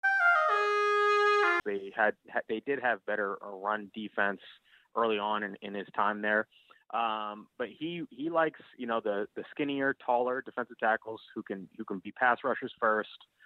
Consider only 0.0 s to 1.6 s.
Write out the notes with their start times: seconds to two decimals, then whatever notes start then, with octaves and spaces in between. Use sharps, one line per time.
0.04 G5
0.20 F5
0.36 D#5
0.50 G#4
1.43 F4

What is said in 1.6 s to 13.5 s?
They had they did have better uh, run defense early on in, in his time there. Um, but he he likes you know the the skinnier, taller defensive tackles who can who can be pass rushers first,